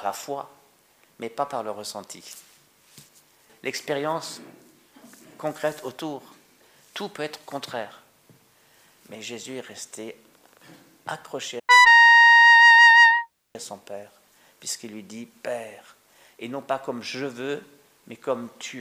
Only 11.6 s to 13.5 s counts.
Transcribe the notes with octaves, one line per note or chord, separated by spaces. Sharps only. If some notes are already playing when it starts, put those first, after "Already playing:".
B5
A#5